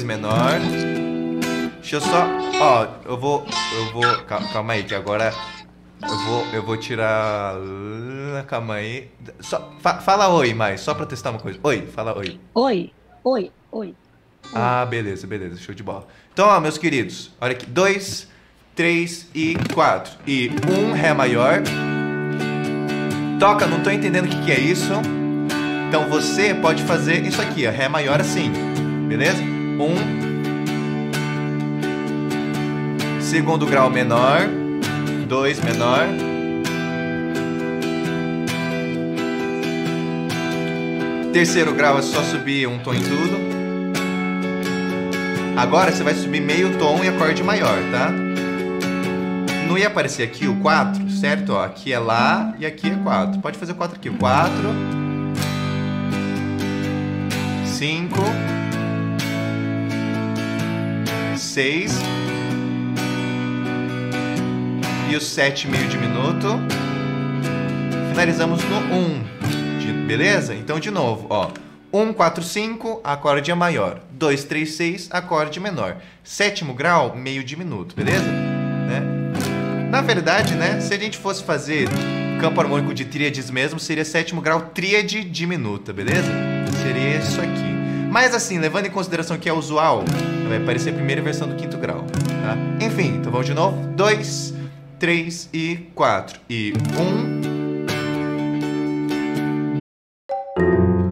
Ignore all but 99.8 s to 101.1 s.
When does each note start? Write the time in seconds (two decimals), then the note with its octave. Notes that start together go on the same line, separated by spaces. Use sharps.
100.29 C#5 G5
100.57 F2 E3 F3 F#4 A#6
100.71 F#2 A#2 F#3